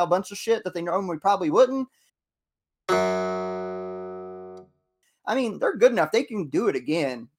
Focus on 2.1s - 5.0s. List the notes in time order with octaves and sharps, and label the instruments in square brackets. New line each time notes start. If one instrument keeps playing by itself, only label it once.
[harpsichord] F#2 F#3